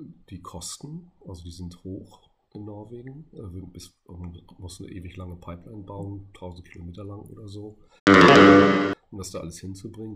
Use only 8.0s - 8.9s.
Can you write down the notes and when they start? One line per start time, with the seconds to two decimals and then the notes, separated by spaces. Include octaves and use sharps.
8.07 G2
8.14 F#2
8.21 F2
8.28 C#3
8.35 G2